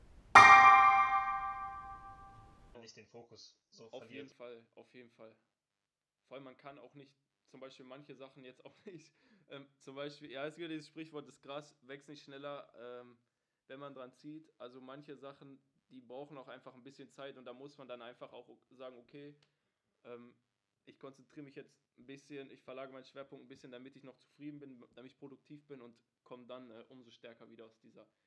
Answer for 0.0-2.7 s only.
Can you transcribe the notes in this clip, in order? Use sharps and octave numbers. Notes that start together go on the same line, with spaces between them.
G5 C6 D6 A#6 C7 D7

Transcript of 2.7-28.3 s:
halt nicht den Fokus so auf verliert. Auf jeden Fall, auf jeden Fall. Vor allem, man kann auch nicht zum Beispiel manche Sachen jetzt auch nicht. Ähm, zum Beispiel, ja, es gibt dieses Sprichwort, das Gras wächst nicht schneller, ähm, wenn man dran zieht. Also manche Sachen, die brauchen auch einfach ein bisschen Zeit und da muss man dann einfach auch sagen, okay, ähm, ich konzentriere mich jetzt ein bisschen, ich verlage meinen Schwerpunkt ein bisschen, damit ich noch zufrieden bin, damit ich produktiv bin und komme dann äh, umso stärker wieder aus, dieser,